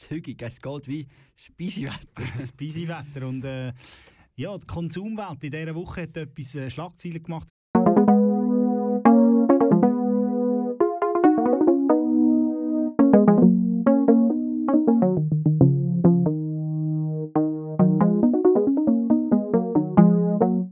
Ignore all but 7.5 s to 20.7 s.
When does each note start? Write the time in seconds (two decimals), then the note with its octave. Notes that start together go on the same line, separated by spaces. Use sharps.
7.75 F#3 A#3
7.86 F3 G#3
7.96 G#3 B3
8.08 G#3 B3
9.05 A#3 C#4
9.49 C#4 F4
9.60 A#3 C#4
9.71 F3 G#3
9.83 G#3 B3
10.80 F4 G#4
11.02 F4 G#4
11.15 F4
11.24 D#4 F#4
11.38 A#3
11.46 B3
11.53 C#4
11.61 D#4
11.67 C#4 F4
11.89 B3 D#4
12.99 A#3 C#4
13.13 G#3 B3
13.28 F3 G#3
13.38 B3
13.42 F#3 A#3
13.86 A#3 C#4
14.08 A#3 C#4
14.30 B3 D#4
14.68 C#4
14.73 B3 D#4
14.87 A#3 C#4
15.02 D#3 F#3
15.17 D#3
15.32 D#3
15.46 D#3
15.61 C#3 F3
16.04 C#3 F3
16.26 D#3
17.35 D#3
17.79 D#3 F#3
18.01 F3 G#3
18.23 B3 D#4
18.34 D#4 F#4
18.45 D#4 F#4
18.55 G#3 B3
18.67 C#4
18.77 D#4
18.87 A#3 C#4
19.10 B3 D#4
19.31 G#3 B3
19.53 F#3 A#3
19.75 D#3 F#3
19.97 F3 G#3
20.41 F#3 A#3